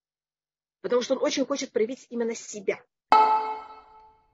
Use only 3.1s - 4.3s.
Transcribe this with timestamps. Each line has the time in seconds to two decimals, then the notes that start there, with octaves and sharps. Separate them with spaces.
3.12 A4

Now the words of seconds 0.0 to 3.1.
Потому что он очень хочет проявить именно себя.